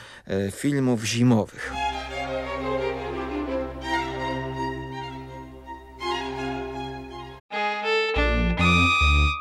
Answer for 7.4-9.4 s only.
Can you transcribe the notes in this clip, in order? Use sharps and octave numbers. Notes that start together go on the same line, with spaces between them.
G#3 G#4
A4
A#1 D4
F2 D6 D#6
D2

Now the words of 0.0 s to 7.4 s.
e, filmów zimowych.